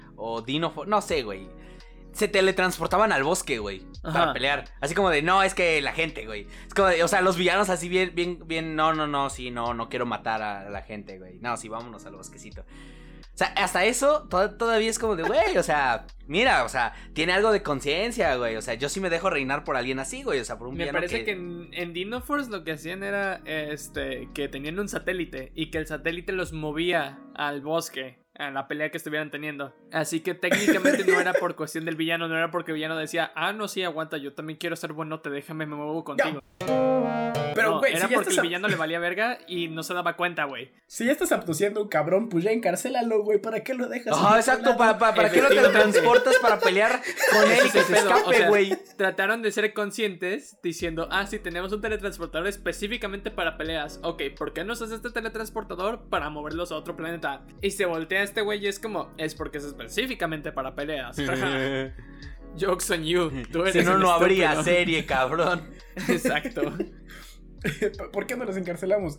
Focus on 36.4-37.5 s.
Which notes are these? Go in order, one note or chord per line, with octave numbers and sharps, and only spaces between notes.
F#3
D#3 C4
A#3
D3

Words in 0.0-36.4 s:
o Dino... No sé, güey se teletransportaban al bosque, güey, para pelear. Así como de, no, es que la gente, güey. Es como de, o sea, los villanos así bien, bien, bien, no, no, no, sí, no, no quiero matar a la gente, güey. No, sí, vámonos al bosquecito. O sea, hasta eso todavía es como de, güey, o sea, mira, o sea, tiene algo de conciencia, güey. O sea, yo sí me dejo reinar por alguien así, güey. O sea, por un Me parece que, en, en Dino Force lo que hacían era, este, que tenían un satélite y que el satélite los movía al bosque en la pelea que estuvieran teniendo. Así que técnicamente no era por cuestión del villano, no era porque el villano decía, ah, no, sí, aguanta, yo también quiero ser bueno, te déjame, me muevo contigo.